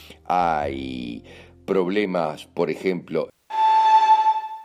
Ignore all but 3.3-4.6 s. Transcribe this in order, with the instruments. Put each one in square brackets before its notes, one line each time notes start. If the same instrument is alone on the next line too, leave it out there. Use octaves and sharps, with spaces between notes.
[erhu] A5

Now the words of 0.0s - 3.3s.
Hay problemas, por ejemplo,